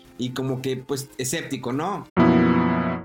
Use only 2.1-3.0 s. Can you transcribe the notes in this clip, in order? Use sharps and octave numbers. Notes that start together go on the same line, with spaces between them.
F#2 B2 F3 A#3 B3 E4